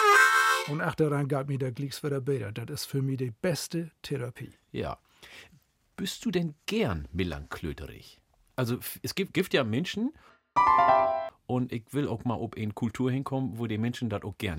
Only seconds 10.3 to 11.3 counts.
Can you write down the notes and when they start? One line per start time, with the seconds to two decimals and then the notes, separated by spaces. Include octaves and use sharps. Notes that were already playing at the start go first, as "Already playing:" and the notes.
10.56 B5 D6
10.67 A5 C6
10.78 F5 A5
10.88 E5 G5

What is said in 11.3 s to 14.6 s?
und ich will auch mal ob in Kultur hinkommen, wo die Menschen das auch gern